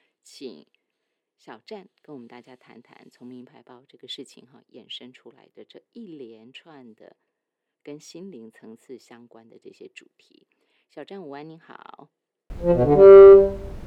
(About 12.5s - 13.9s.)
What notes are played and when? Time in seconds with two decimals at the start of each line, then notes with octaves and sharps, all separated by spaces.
12.61 F3
12.72 B2
12.83 D3
12.93 G3